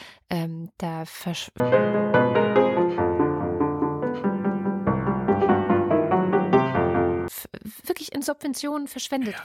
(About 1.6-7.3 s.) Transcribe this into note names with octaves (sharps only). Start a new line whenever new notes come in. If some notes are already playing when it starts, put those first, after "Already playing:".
Already playing: B2 B4
G#3 C5
G#3
B2 B4
G#3 A#4
C4 G#4
F3
F2
D3
F2
D3
D3
B3
G3
G3
G3
C2
G3
G2 G4
G4
G2 F#4
G2 F4
D#3 E4
F#3 F#4
F#3 G4
C3 G4
F2
F2